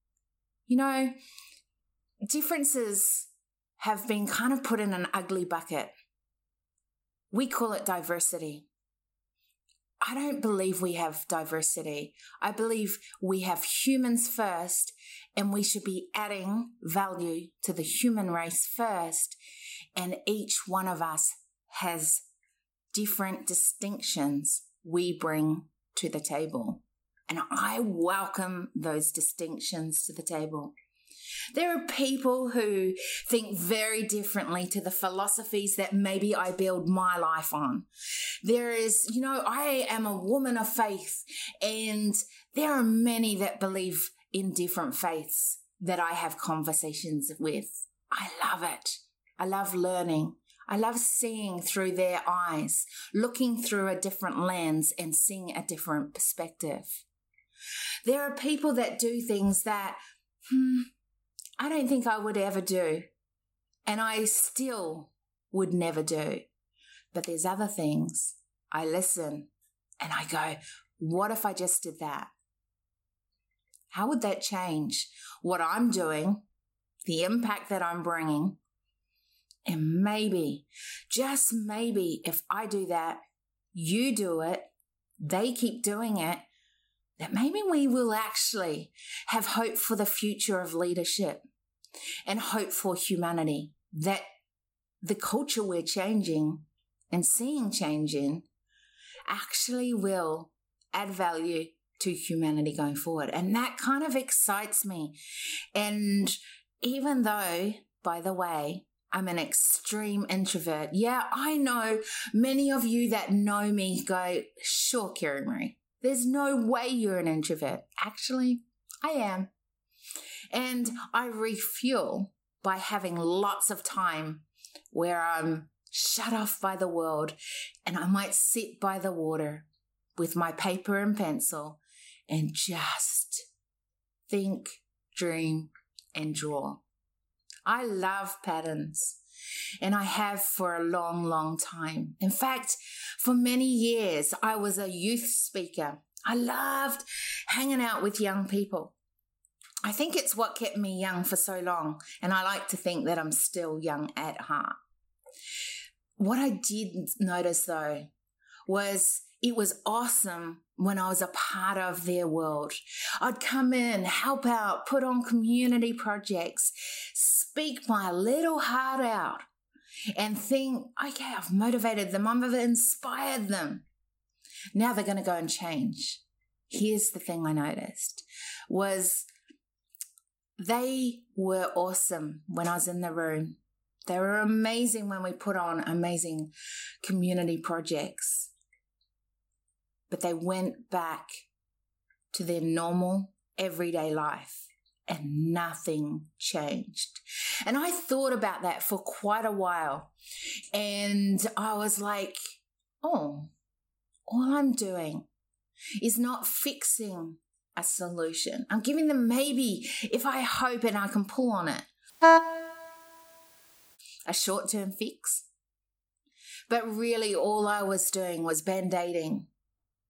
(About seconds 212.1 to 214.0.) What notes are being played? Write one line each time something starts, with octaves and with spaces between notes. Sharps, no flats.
E4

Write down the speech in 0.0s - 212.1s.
You know, differences have been kind of put in an ugly bucket. We call it diversity. I don't believe we have diversity. I believe we have humans first and we should be adding value to the human race first. And each one of us has different distinctions we bring to the table. And I welcome those distinctions to the table. There are people who think very differently to the philosophies that maybe I build my life on. There is, you know, I am a woman of faith and there are many that believe in different faiths that I have conversations with. I love it. I love learning. I love seeing through their eyes, looking through a different lens and seeing a different perspective. There are people that do things that, hmm, I don't think I would ever do. And I still would never do. But there's other things I listen and I go, what if I just did that? How would that change what I'm doing, the impact that I'm bringing? And maybe, just maybe, if I do that, you do it, they keep doing it, that maybe we will actually have hope for the future of leadership and hope for humanity that the culture we're changing and seeing changing actually will add value to humanity going forward. And that kind of excites me. And even though, by the way, I'm an extreme introvert. Yeah, I know many of you that know me go, sure, Kiri-Maree, there's no way you're an introvert. Actually, I am. And I refuel by having lots of time where I'm shut off by the world and I might sit by the water with my paper and pencil and just think, dream, and draw. I love patterns and I have for a long, long time. In fact, for many years, I was a youth speaker. I loved hanging out with young people. I think it's what kept me young for so long. And I like to think that I'm still young at heart. What I did notice though was it was awesome when I was a part of their world. I'd come in, help out, put on community projects, speak my little heart out and think, okay, I've motivated them. I've inspired them. Now they're going to go and change. Here's the thing I noticed was they were awesome when I was in the room. They were amazing when we put on amazing community projects. But they went back to their normal everyday life and nothing changed. And I thought about that for quite a while. And I was like, oh, all I'm doing is not fixing a solution. I'm giving them maybe, if I hope and I can pull on it,